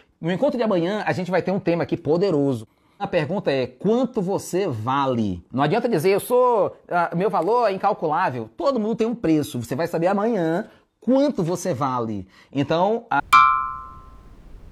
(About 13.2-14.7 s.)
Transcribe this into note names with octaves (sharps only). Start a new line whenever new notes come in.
C6 D6 E6 F6 D7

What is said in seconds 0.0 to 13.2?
No encontro de amanhã, a gente vai ter um tema aqui poderoso. A pergunta é: quanto você vale? Não adianta dizer, eu sou. Uh, meu valor é incalculável. Todo mundo tem um preço. Você vai saber amanhã quanto você vale. Então,